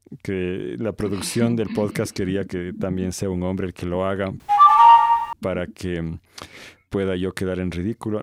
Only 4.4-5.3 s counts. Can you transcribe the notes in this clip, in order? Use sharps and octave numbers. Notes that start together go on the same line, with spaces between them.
G#5
D6
A5
A#5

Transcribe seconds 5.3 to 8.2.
para que pueda yo quedar en ridículo.